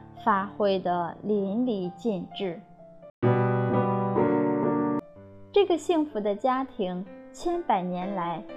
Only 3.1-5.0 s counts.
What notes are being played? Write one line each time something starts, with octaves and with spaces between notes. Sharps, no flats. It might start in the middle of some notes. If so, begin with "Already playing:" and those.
B2 G3 B3
B2 G3 B3
D3 F#3 A#3 D4
D3 F#3 A#3 D4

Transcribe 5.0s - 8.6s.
这个幸福的家庭，千百年来